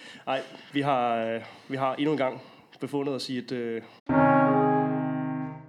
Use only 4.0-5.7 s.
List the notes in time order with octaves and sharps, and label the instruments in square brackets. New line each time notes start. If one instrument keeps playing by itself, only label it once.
[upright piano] C3 D#3 [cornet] C#4
[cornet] G#4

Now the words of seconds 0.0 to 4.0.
Ej, vi har, øh, vi har endnu en gang befundet os i et, øh,